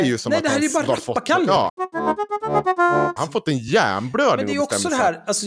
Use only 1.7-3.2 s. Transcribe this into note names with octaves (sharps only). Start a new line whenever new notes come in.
F#4
D2 D3 E4
D#4
G#4
G#4
D2 D3 A4
G#4
F#4
F4
D2 D3